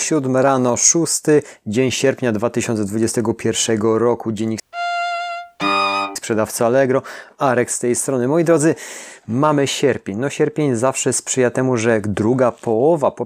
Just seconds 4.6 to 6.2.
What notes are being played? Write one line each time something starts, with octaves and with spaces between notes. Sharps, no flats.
F5
G2 D#6